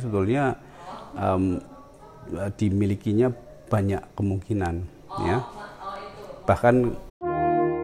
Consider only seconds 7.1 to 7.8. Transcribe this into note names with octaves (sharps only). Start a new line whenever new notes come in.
D#2 D#3 F4